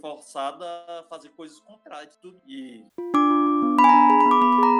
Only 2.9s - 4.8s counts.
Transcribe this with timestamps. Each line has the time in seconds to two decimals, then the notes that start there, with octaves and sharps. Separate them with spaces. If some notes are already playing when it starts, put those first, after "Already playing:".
2.98 F4
3.14 D4 D6
3.30 F4
3.46 D4
3.62 B3
3.78 B3 B5
3.84 G#5
3.89 D4 A#5
4.10 G#4 B5
4.21 B5
4.26 B3
4.31 D6
4.42 B3 B5
4.52 B5
4.58 G#4 A#5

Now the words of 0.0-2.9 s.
forçado a fazer coisas contrárias. Tudo. E